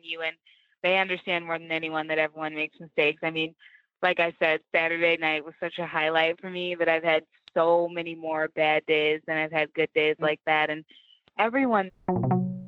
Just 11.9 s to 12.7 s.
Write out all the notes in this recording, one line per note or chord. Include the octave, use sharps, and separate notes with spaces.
F#3
A#2
C3
F#3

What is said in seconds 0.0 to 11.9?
you, and they understand more than anyone that everyone makes mistakes. I mean, like I said, Saturday night was such a highlight for me that I've had so many more bad days than I've had good days like that. And everyone